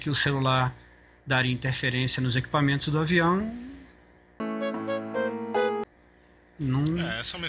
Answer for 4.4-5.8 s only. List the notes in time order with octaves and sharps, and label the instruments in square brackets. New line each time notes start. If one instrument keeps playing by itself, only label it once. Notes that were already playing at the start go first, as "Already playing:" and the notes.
Already playing: [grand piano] E3 A3 C#4
[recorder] C#5
[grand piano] A2
[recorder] C#5
[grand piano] A#3 [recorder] C5
[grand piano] G#4 [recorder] B4